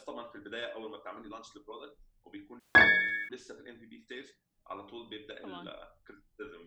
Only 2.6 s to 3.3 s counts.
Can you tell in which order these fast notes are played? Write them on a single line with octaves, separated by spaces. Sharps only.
G#6 C#7 A6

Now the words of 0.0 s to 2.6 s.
طبعا في البداية أول ما بتعملي launch لل product وبيكون